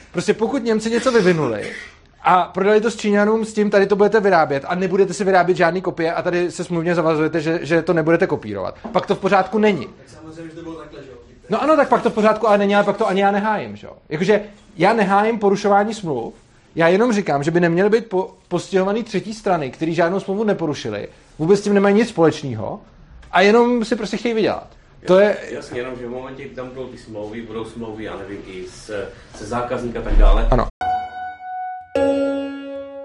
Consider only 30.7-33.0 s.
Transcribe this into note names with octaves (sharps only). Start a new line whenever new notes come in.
F#5
C#4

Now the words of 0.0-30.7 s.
Prostě pokud Němci něco vyvinuli, a prodali to s Číňanům s tím, tady to budete vyrábět a nebudete si vyrábět žádný kopie a tady se smluvně zavazujete, že, že to nebudete kopírovat. Pak to v pořádku není. Samozřejmě, že to bylo takhle, že jo. No ano, tak pak to v pořádku ale není, ale pak to ani já nehájím, že jo. Jakože já nehájím porušování smluv, já jenom říkám, že by neměly být po, postihovaný třetí strany, který žádnou smlouvu neporušili, vůbec s tím nemají nic společného a jenom si prostě chtějí vydělat. To je, Jasně, jenom, že v momentě, kdy tam budou ty smlouvy, budou smlouvy, já nevím, i se, se zákazníka a tak dále, Ano.